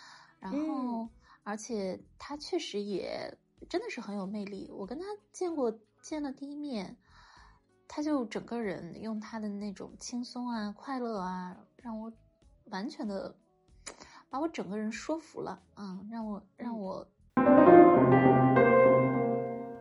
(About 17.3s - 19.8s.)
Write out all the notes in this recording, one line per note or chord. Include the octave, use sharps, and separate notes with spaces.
C4
D4
D#4
F3 F4
C3
G4
C3
A#3 C5
C3
A#3